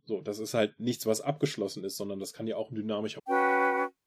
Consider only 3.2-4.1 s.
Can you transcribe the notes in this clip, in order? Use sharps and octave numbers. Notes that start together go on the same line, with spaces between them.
C#4 F#4 B4 G5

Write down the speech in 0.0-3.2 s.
So, das ist halt nichts, was abgeschlossen ist, sondern das kann ja auch ein dynamischer